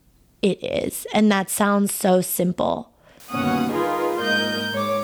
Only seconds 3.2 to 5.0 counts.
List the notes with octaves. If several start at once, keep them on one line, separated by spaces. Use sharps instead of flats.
G1 D#2 B2 C#4 F#5 D#6
D#4 F4 G#4 A#4 B4
G#2 A#3 A#4 D#5 G6
G#2 C#5 D6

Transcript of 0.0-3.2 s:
it is. And that sounds so simple.